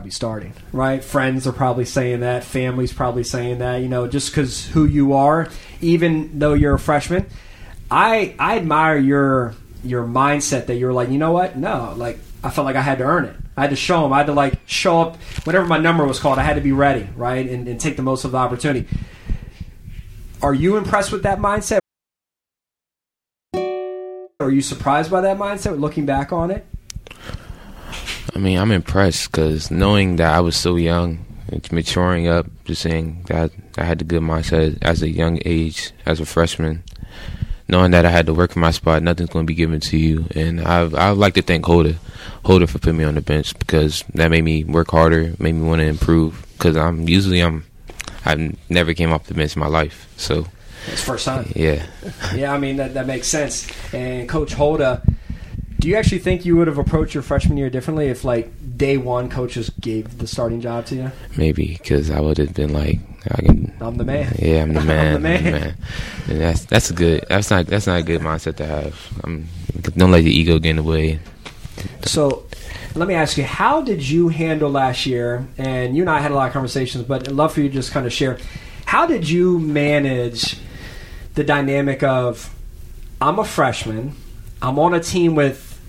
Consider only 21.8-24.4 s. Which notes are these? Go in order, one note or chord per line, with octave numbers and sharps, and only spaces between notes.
F#4 D5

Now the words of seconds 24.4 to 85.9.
Or are you surprised by that mindset? Looking back on it, I mean, I'm impressed because knowing that I was so young, it's maturing up, just saying that I had the good mindset as a young age, as a freshman, knowing that I had to work for my spot, nothing's going to be given to you. And I I would like to thank Holder, Holder for putting me on the bench because that made me work harder, made me want to improve. Because I'm usually I'm I've never came off the bench in my life, so it's first time. yeah. Yeah, I mean that that makes sense. And Coach Holda, do you actually think you would have approached your freshman year differently if like day one coaches gave the starting job to you? Maybe because I would have been like, I can. I'm the man. Yeah, I'm the man. I'm man. the I'm man. And that's that's a good. That's not that's not a good mindset to have. I'm, don't let the ego get in the way. So let me ask you, how did you handle last year? And you and I had a lot of conversations, but I'd love for you to just kind of share. How did you manage the dynamic of I'm a freshman, I'm on a team with